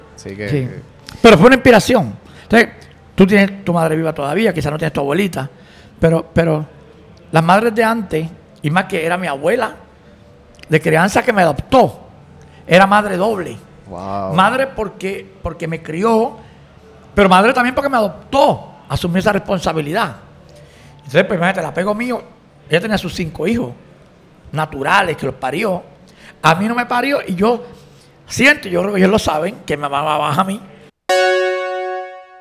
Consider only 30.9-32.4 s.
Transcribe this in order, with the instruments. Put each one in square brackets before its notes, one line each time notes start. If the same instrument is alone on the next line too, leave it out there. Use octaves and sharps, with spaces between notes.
[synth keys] F#4 C#5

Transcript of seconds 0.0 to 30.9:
Sí que. Sí. Pero fue una inspiración. Entonces, tú tienes tu madre viva todavía, quizás no tienes tu abuelita, pero, pero las madres de antes, y más que era mi abuela, de crianza que me adoptó, era madre doble. Wow. Madre porque, porque me crió, pero madre también porque me adoptó, asumió esa responsabilidad. Entonces, pues imagínate, el apego mío, ella tenía sus cinco hijos naturales que los parió. A mí no me parió y yo siento, yo creo que ellos lo saben, que me amaba más a mí